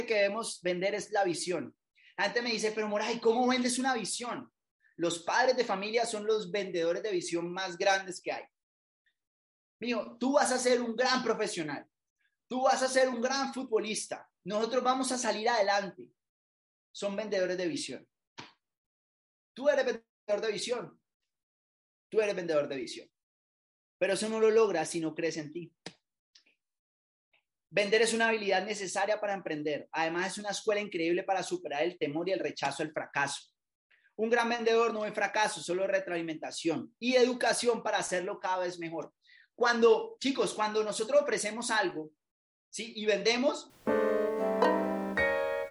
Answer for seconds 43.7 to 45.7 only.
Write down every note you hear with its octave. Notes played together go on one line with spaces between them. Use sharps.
G#3 A3 D4 C5 D#5
G3 C4 E5
D#4 B4
A#4 C#5 D#5 G#5 A#6 C#7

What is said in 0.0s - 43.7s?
que debemos vender es la visión. La gente me dice, pero Moray, ¿cómo vendes una visión? Los padres de familia son los vendedores de visión más grandes que hay. Mío, tú vas a ser un gran profesional. Tú vas a ser un gran futbolista. Nosotros vamos a salir adelante. Son vendedores de visión. Tú eres vendedor de visión. Tú eres vendedor de visión. Pero eso no lo logras si no crees en ti. Vender es una habilidad necesaria para emprender. Además, es una escuela increíble para superar el temor y el rechazo al fracaso. Un gran vendedor no es fracaso, solo retroalimentación y educación para hacerlo cada vez mejor. Cuando, chicos, cuando nosotros ofrecemos algo, ¿sí? Y vendemos,